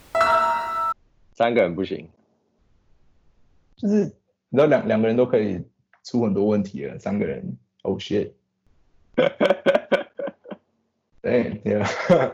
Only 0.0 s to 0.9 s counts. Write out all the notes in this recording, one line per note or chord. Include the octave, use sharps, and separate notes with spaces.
E5
E6
A#5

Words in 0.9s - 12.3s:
三个人不行？就是你知道两两个人都可以 出很多问题了，三个人，Oh shit！对，